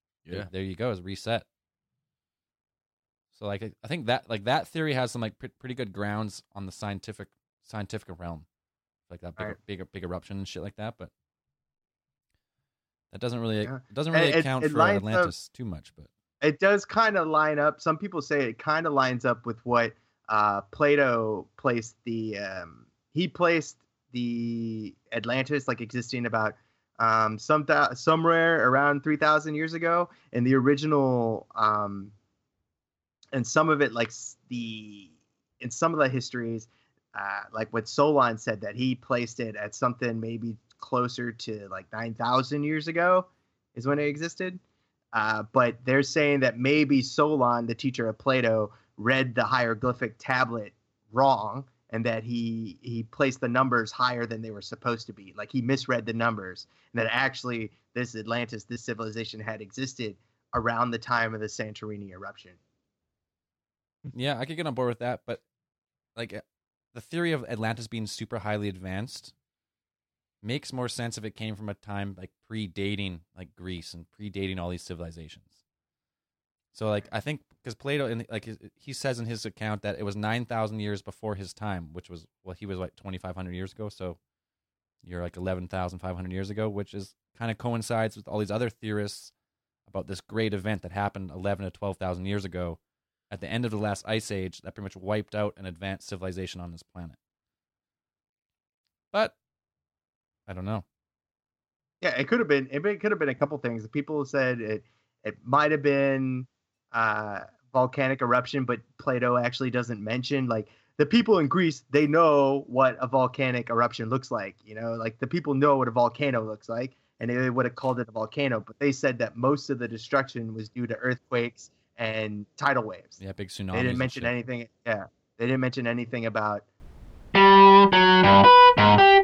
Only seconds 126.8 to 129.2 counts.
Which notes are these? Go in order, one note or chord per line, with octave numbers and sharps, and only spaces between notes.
G3
F#3
G2
B4
G#2
G4